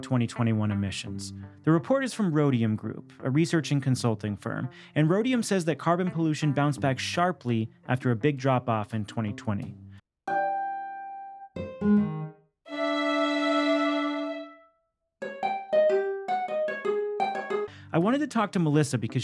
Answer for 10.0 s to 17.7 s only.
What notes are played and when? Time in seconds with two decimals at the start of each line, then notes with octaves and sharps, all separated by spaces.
10.27 G5
11.56 C5
11.81 G#3
11.97 D#3
12.71 D4 E5
15.22 C#5
15.43 G5
15.73 D#5
15.90 G4
16.28 F#5
16.48 D#5
16.68 C#5
16.85 G#4
17.20 G5
17.35 C#5
17.50 G#4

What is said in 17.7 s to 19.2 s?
I wanted to talk to Melissa because